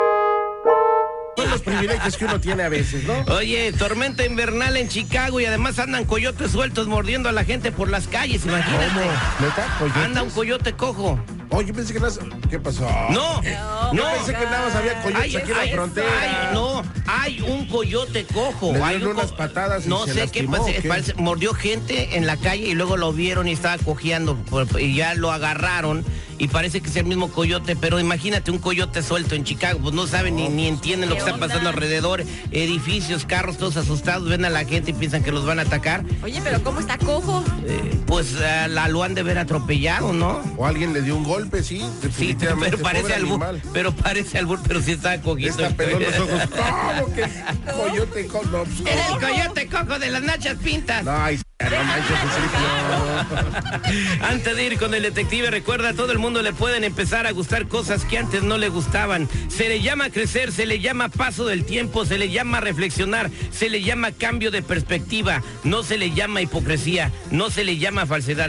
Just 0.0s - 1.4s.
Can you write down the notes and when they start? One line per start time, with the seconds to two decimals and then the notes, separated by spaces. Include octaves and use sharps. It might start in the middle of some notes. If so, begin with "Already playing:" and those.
Already playing: G#4 A#4 D#5 G#5 C6
0.65 A4 A#4 D#5 G#5 C6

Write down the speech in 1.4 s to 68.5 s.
Son los privilegios que uno tiene a veces, ¿no? Oye, tormenta invernal en Chicago y además andan coyotes sueltos mordiendo a la gente por las calles, imagínate. ¿Neta? ¿Coyotes? Anda un coyote cojo. Oye, yo pensé que nada. ¿Qué pasó? No, Yo no. pensé que nada más había coyotes aquí en la frontera. no, hay un coyote cojo. Le hay dieron un co- unas patadas y No se sé lastimó, qué parece- mordió gente en la calle y luego lo vieron y estaba cojeando y ya lo agarraron y parece que es el mismo coyote, pero imagínate un coyote suelto en Chicago, pues no saben ni, ni entienden lo que ¿Qué está onda? pasando alrededor, edificios, carros todos asustados, ven a la gente y piensan que los van a atacar. Oye, pero ¿cómo está cojo? Eh, pues ah, la lo han de ver atropellado, ¿no? O alguien le dio un golpe, sí. Sí, pero parece albur, pero parece albur, pero sí está cogiendo. Está pelón los ojos. ¿Cómo que coyote con no, pues, el coyote cojo de las nachas pintas. Ay, Antes de ir con el detective, recuerda, a todo el mundo le pueden empezar a gustar cosas que antes no le gustaban. Se le llama crecer, se le llama paso del tiempo, se le llama reflexionar, se le llama cambio de perspectiva, no se le llama hipocresía, no se le llama falsedad.